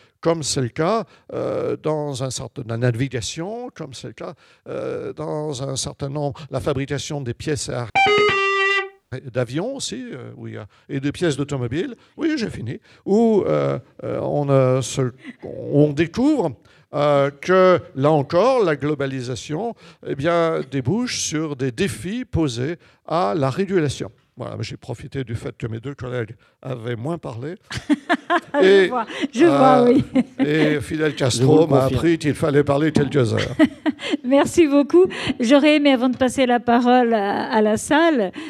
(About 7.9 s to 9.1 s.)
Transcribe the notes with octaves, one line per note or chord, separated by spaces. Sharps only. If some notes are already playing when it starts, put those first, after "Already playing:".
G5
G#4
G#4
G4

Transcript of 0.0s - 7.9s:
comme c'est le cas euh, dans un certain la navigation, comme c'est le cas euh, dans un certain nombre, la fabrication des pièces